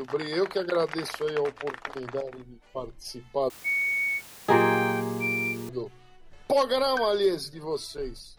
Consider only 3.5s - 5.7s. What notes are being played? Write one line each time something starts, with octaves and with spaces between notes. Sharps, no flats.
C#7
A#2 F#3 A#3 G4 G#4 D#5 G5
D7